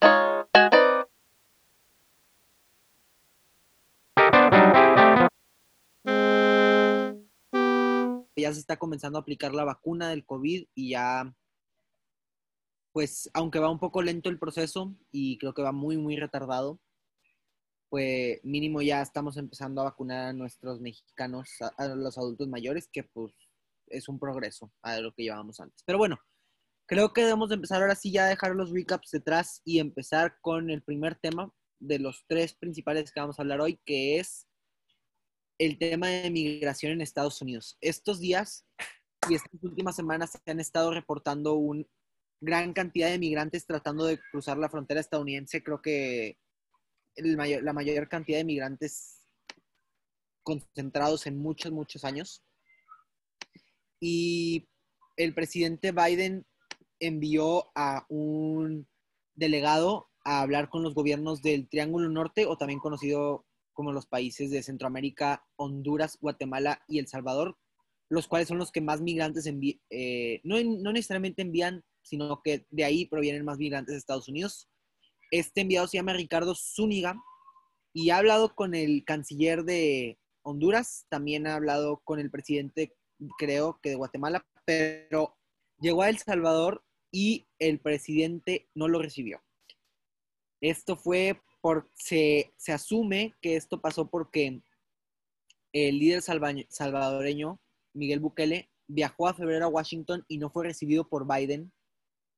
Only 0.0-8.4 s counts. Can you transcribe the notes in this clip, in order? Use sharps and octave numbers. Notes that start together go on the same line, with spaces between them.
G#3 D#4 F4 C#5
G#3 F#4 G#5
C4 D#4 B4 D5
G4 A4 A#4 D#5 G5
B3 D4 C5 D5
F#3 G3 D4 D#4
C4 E4 G4 G#4
A3 C4 G4 D5 D#5
F3 B3
G#3 C4
B3 G4